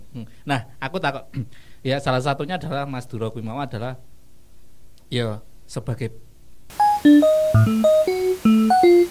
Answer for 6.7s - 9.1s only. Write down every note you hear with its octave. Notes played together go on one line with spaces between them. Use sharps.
G#5
D4
D#5
A2
A3
D#5
F#4
A3
F#5
F4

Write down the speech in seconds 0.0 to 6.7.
Hmm. Nah, aku takut ya salah satunya adalah Mas Duro kuwi mau adalah ya sebagai